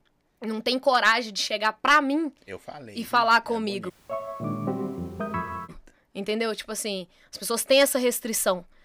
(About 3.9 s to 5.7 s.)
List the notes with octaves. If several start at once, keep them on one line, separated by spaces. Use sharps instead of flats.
C#5 E5 C#6
A#2 D#3 G#3 D4 D6
G3 C4 F#4 G4
F2
G#3 A#4 E5 D#6 G6
F2 B5 C#6 E6 G#6